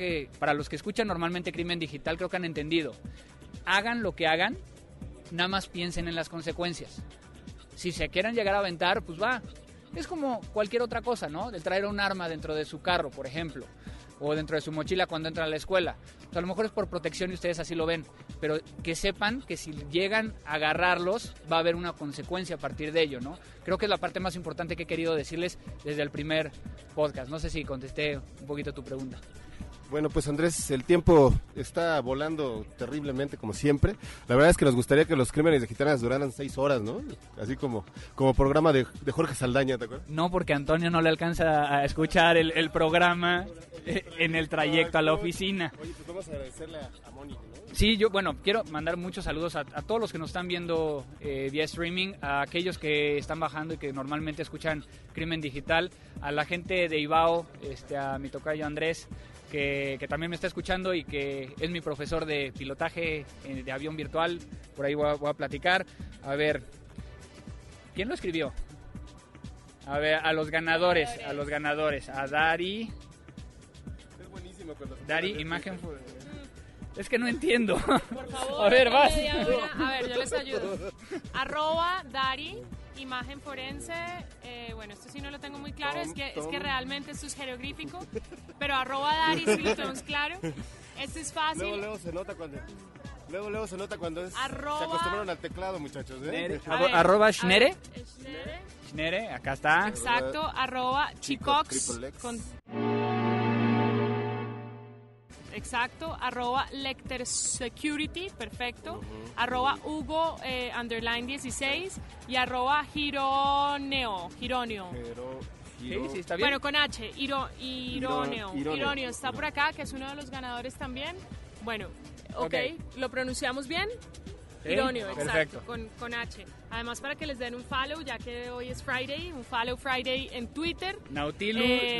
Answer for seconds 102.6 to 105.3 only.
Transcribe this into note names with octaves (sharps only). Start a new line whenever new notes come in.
A#2 G#3 A#3 B3 D4 F#4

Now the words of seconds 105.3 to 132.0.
exacto, arroba Lecter Security, perfecto. Uh -huh. Arroba Hugo, eh, underline 16. Y arroba Gironeo, Gironeo. Pero... Sí, sí, está bien. Bueno, con H, Iro, Ironeo. Ironeo. Ironeo está por acá, que es uno de los ganadores también. Bueno, ok, okay. ¿lo pronunciamos bien? Ironio, exacto, Perfecto. con, con H. Además, para que les den un follow, ya que hoy es Friday, un follow Friday en Twitter. Nautilus, Eh,